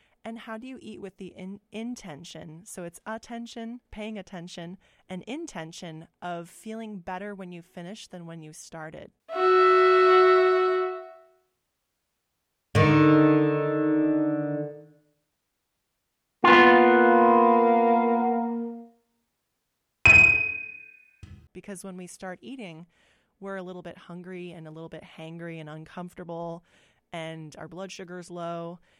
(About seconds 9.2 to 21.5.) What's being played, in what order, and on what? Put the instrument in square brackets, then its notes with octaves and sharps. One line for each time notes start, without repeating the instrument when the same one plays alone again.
[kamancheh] F#4 E5
[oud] D3 D#3
[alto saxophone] A#3 [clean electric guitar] B3 F4
[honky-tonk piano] D#7